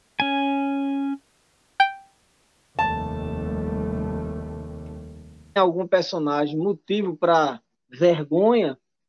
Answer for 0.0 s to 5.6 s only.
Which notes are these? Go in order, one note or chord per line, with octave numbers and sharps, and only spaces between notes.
C#4 G#5
G5
F1 D#2 G3 A3 A5